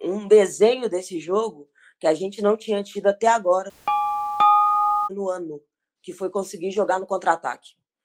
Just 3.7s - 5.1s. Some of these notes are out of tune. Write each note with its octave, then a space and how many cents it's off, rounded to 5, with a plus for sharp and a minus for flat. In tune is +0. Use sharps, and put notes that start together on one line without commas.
G#5 +0 D6 +0
G#5 +5 D#6 -15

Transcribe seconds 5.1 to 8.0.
no ano, que foi conseguir jogar no contra-ataque.